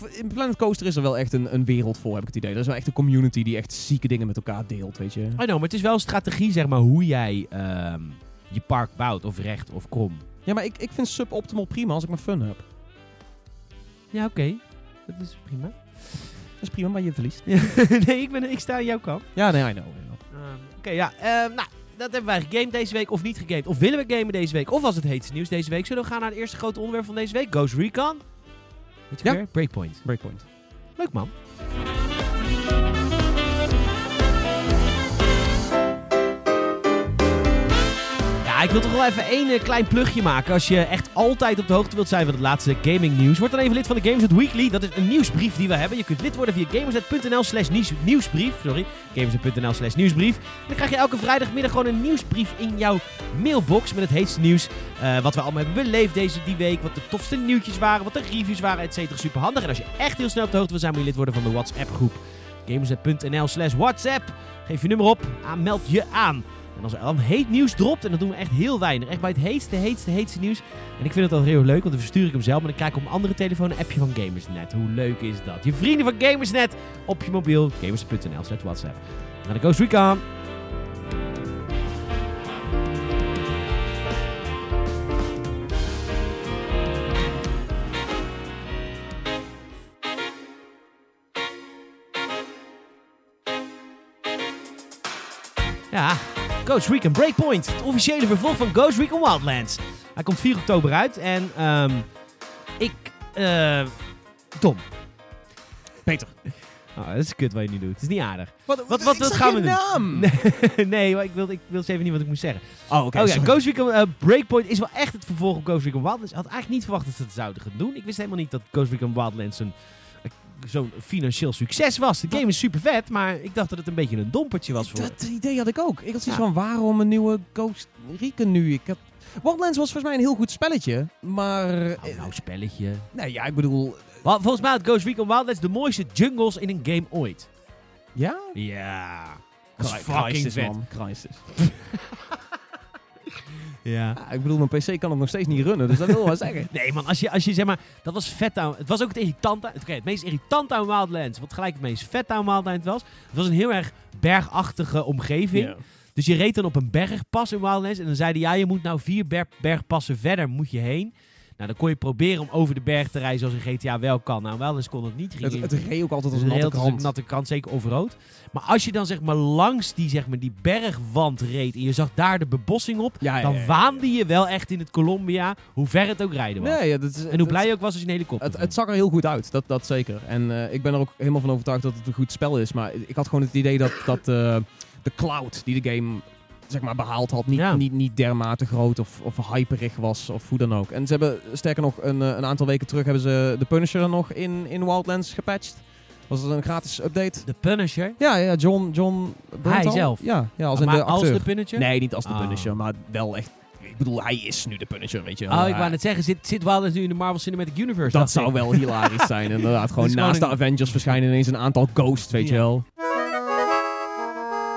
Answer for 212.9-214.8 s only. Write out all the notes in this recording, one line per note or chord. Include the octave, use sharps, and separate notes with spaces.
E4
B4
C#5
B3 D#5
E5
B3 D#5 F#5
G#4 C#5
B4 D#5
E4 C#5 E5
G#4
E4
A#3
A#3
G#4